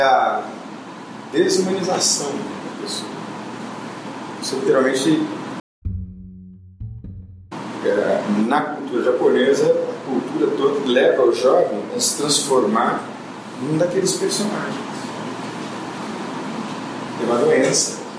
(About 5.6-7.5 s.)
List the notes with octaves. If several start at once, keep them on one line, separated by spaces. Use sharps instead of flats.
F#2
A2
F#2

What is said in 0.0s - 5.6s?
a desumanização da pessoa. Isso literalmente,